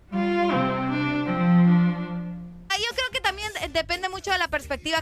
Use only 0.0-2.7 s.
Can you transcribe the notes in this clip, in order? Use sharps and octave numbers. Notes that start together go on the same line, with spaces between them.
G3 F4
C3 C4
D4
F3 C4
D4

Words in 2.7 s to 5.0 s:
ahí yo creo que también depende mucho de la perspectiva